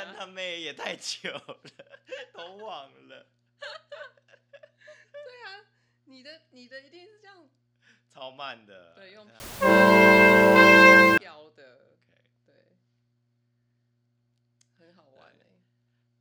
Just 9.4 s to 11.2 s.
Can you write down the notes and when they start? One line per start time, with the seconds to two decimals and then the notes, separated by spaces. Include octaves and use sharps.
9.62 A2 G3 C5
10.56 C5